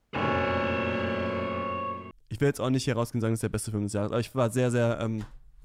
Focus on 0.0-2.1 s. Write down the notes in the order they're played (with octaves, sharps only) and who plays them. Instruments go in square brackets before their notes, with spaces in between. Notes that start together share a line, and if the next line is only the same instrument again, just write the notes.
[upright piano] F1 C#4 G#5 [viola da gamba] F#2 A#2 A3 [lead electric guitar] C5 C#5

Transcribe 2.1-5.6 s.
Ich will jetzt auch nicht hier rausgehen und sagen, es ist der beste Film des Jahres, aber ich war sehr, sehr, ähm,